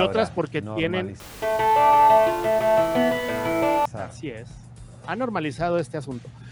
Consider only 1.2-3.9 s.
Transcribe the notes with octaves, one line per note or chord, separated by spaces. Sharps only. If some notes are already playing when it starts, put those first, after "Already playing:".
A3
A3
D4
A3
A3
F4
A3
A3
E3
B3
B3
A2
E3
D4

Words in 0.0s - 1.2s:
otras porque tienen.